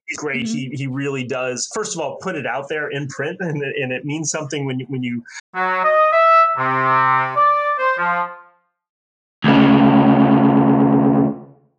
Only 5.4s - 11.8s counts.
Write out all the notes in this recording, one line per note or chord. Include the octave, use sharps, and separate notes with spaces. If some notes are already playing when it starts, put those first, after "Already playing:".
F#3
D#5
E5
C3
D5
C5
F3
D2 C#3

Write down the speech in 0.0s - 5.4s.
great. Mm-hmm. He, he really does, first of all, put it out there in print. And, and it means something when you, when you